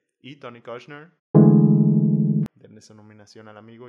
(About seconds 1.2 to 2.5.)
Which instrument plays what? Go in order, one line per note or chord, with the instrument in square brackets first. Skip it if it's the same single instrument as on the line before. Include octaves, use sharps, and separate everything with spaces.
[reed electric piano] D3 E3 G#3 A3